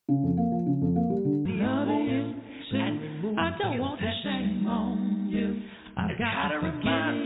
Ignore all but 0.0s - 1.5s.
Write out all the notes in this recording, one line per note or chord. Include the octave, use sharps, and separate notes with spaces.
C#3
F2
A#3
F3
C#3
F2
A#3
G3
D3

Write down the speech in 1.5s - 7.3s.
love you us too. and remove I don't want to shame on you. I gotta remind